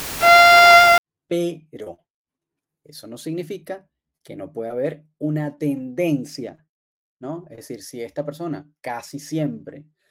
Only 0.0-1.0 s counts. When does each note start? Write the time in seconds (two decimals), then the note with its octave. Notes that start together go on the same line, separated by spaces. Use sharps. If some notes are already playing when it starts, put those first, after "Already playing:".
0.23 F5